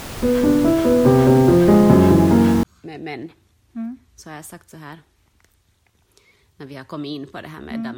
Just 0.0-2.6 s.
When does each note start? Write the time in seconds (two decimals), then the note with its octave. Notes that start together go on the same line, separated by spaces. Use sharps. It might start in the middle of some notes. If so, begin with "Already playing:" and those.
0.22 B3
0.43 D4
0.65 E4
0.85 B3
1.05 C3
1.27 C3
1.48 F3
1.68 G#3
1.90 F#2
2.10 E3
2.31 A#3